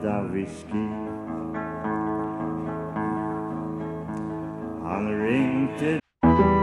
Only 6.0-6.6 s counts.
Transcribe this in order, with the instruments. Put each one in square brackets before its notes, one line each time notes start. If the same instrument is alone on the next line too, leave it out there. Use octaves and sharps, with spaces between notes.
[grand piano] E2 E3 [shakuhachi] B5
[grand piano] G3